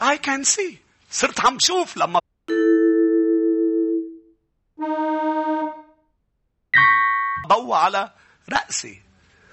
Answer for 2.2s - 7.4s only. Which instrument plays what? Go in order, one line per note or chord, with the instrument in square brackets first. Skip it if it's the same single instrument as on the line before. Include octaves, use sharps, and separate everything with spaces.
[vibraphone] E4 A4
[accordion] D#4
[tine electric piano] C#6 G6 A#6 B6